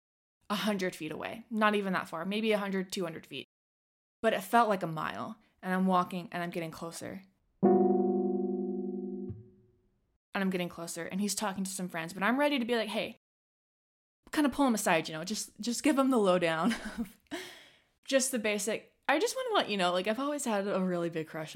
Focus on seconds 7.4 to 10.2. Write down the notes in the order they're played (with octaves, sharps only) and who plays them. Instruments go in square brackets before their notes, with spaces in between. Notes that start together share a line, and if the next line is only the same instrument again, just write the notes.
[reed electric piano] G3 G#3 B3 F4 F#4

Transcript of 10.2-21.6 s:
and I'm getting closer. And he's talking to some friends, but I'm ready to be like, hey, kind of pull him aside, you know, just just give him the lowdown. just the basic. I just want to let you know, like I've always had a really big crush